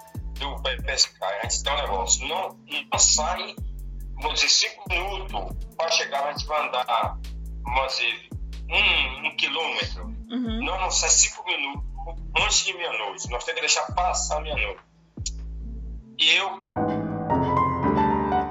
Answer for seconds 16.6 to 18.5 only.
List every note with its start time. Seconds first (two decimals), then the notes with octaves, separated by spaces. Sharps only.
16.76 A1 G#2 E3 F#5
17.30 F#1 F2 C3 A#5
17.48 B5
17.57 C6
17.83 D2 D3 G3 B5
17.97 A5
18.10 A#5
18.32 F#5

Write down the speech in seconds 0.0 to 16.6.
do pé pescar. A gente tem um negócio. Não, não sai, vamos dizer, cinco minutos para chegar. A gente vai andar, vamos dizer, um, um quilômetro. Uhum. Não, não sai cinco minutos antes de meia-noite. Nós temos que deixar passar meia-noite. E eu